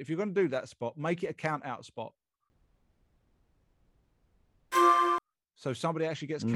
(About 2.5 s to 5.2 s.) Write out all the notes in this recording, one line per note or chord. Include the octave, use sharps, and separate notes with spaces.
F4 C6 D6